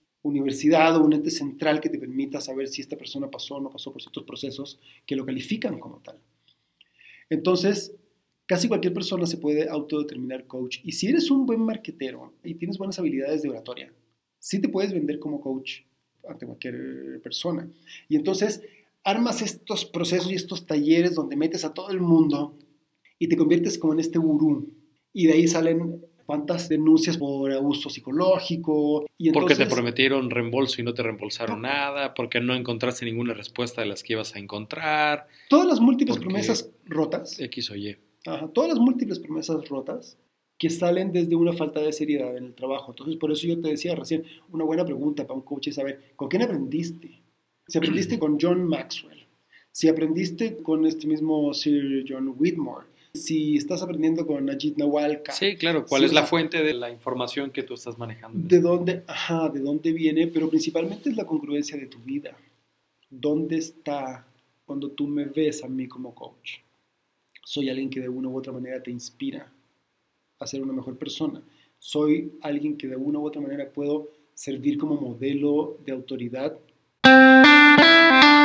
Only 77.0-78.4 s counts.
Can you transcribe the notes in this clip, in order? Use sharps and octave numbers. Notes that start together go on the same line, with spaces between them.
C4
D4
D4
E4
C4
D4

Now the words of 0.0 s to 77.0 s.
universidad o un ente central que te permita saber si esta persona pasó o no pasó por ciertos procesos que lo califican como tal. Entonces, casi cualquier persona se puede autodeterminar coach. Y si eres un buen marquetero y tienes buenas habilidades de oratoria, sí te puedes vender como coach ante cualquier persona. Y entonces armas estos procesos y estos talleres donde metes a todo el mundo y te conviertes como en este gurú. Y de ahí salen cuántas denuncias por abuso psicológico. Y porque te prometieron reembolso y no te reembolsaron nada, porque no encontraste ninguna respuesta de las que ibas a encontrar. Todas las múltiples promesas rotas. X o Y. Ajá, todas las múltiples promesas rotas que salen desde una falta de seriedad en el trabajo. Entonces, por eso yo te decía recién, una buena pregunta para un coach es saber, ¿con quién aprendiste? Si aprendiste con John Maxwell, si aprendiste con este mismo Sir John Whitmore, si estás aprendiendo con Ajit Nawalka. Sí, claro, ¿cuál es la fuente de la información que tú estás manejando? De dónde, ajá, de dónde viene, pero principalmente es la congruencia de tu vida. ¿Dónde está cuando tú me ves a mí como coach? Soy alguien que de una u otra manera te inspira a ser una mejor persona. Soy alguien que de una u otra manera puedo servir como modelo de autoridad